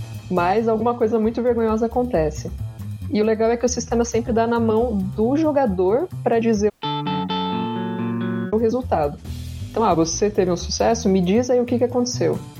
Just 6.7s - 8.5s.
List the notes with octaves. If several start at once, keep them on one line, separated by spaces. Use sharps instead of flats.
D3 A4
F#2 A4
F#2 A4
A#2
F#3
A#2
F#3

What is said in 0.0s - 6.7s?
mas alguma coisa muito vergonhosa acontece. E o legal é que o sistema sempre dá na mão do jogador para dizer